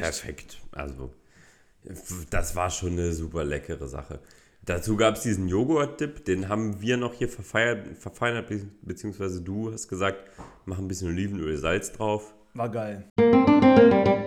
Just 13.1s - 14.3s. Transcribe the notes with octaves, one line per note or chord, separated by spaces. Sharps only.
A#3
C4
D4
C4
A#3
G3
G3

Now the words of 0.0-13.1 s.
perfekt. Also, das war schon eine super leckere Sache. Dazu gab es diesen Joghurt-Dip, den haben wir noch hier verfeinert, be- beziehungsweise du hast gesagt, mach ein bisschen Olivenöl, Salz drauf. War geil.